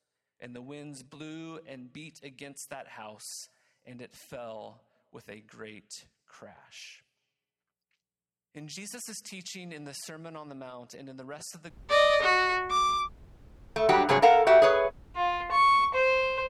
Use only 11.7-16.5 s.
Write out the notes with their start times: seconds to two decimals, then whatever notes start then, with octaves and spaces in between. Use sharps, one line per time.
11.90 D5 D#5
12.22 F#4
12.70 D6
13.76 A3
13.89 F#3 G3 D4 F#4 G4
14.09 G2 C3 F#3 G#3 G#4 C#5
14.22 A4 A#4 F5 F#5
14.47 F#4 G4 E5
14.62 G#4 B4 C#5
15.16 F4
15.51 C#6
15.94 C5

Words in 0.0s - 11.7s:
and the winds blew and beat against that house, and it fell with a great crash. In Jesus' teaching in the Sermon on the Mount and in the rest of the